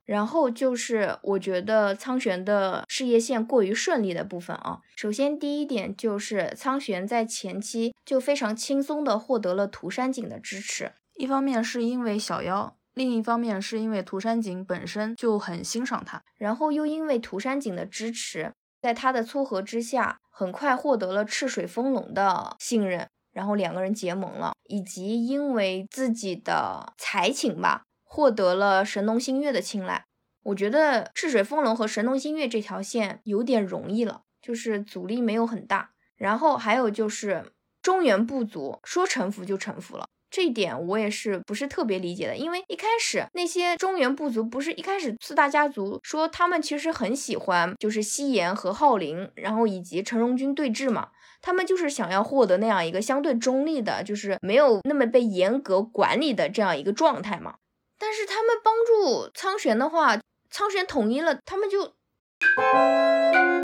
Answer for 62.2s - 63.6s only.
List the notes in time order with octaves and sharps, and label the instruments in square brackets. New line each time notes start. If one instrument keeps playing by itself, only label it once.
[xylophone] G6 G#6 D#7
[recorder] A4 [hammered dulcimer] C5 G5 G#5
[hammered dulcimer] C#4 G#5 [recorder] E5
[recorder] F4 [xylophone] F#5 F#6 D7